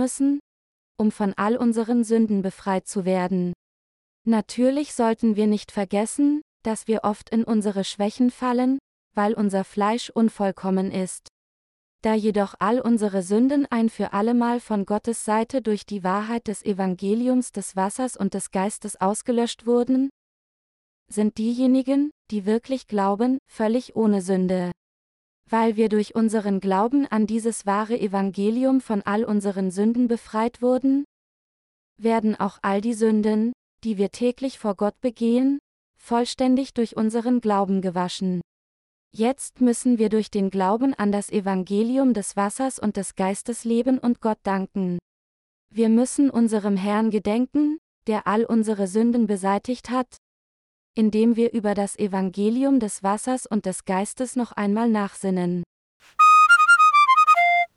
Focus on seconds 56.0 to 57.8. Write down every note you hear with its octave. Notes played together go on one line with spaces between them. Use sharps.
D#6
F6
D#6
F6
D#6
D6
C6
D#6
D#6
F5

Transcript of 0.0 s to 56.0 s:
müssen, um von all unseren Sünden befreit zu werden. Natürlich sollten wir nicht vergessen, dass wir oft in unsere Schwächen fallen, weil unser Fleisch unvollkommen ist. Da jedoch all unsere Sünden ein für allemal von Gottes Seite durch die Wahrheit des Evangeliums des Wassers und des Geistes ausgelöscht wurden, sind diejenigen, die wirklich glauben, völlig ohne Sünde. Weil wir durch unseren Glauben an dieses wahre Evangelium von all unseren Sünden befreit wurden, werden auch all die Sünden, die wir täglich vor Gott begehen, vollständig durch unseren Glauben gewaschen. Jetzt müssen wir durch den Glauben an das Evangelium des Wassers und des Geistes leben und Gott danken. Wir müssen unserem Herrn gedenken, der all unsere Sünden beseitigt hat, indem wir über das Evangelium des Wassers und des Geistes noch einmal nachsinnen.